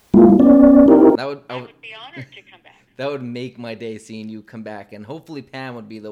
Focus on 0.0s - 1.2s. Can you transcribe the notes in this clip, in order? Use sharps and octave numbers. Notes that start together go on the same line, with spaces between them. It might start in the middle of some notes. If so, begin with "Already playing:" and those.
G3 G#3 A#3 E4 F4
B3 C#4 D5
C4 D#4 E4 G4 A#4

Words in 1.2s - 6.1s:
That would I I would would be honored to come back. that would make my day seeing you come back, and hopefully Pam would be the